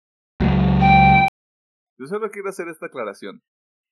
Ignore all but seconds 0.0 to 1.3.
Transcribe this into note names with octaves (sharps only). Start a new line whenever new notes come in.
C#2 F#3
G5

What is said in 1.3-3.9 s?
Yo solo quiero hacer esta aclaración.